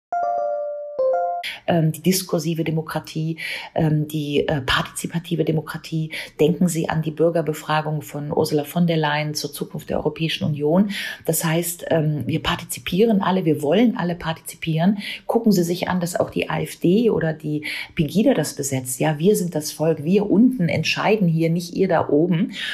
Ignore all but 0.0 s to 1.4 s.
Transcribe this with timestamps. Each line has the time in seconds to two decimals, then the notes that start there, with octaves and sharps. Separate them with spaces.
0.12 F5
0.23 D5
0.38 D5
0.99 C5
1.13 F5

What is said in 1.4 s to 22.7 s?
ähm, die diskursive Demokratie, ähm, die äh, partizipative Demokratie. Denken Sie an die Bürgerbefragung von Ursula von der Leyen zur Zukunft der Europäischen Union. Das heißt, ähm, wir partizipieren alle, wir wollen alle partizipieren. Gucken Sie sich an, dass auch die AfD oder die Pegida das besetzt. Ja, wir sind das Volk, wir unten entscheiden hier, nicht ihr da oben.